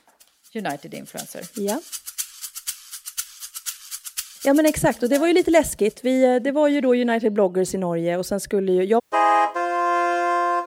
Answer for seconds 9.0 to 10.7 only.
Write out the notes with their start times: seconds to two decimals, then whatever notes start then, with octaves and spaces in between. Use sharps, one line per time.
9.13 E4 G#4 C5 D#5
9.55 F4 C5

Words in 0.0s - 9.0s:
United Influencer. Ja. Ja men exakt, och det var ju lite läskigt. Vi, eh, det var ju då United Bloggers i Norge och sen skulle ju, jag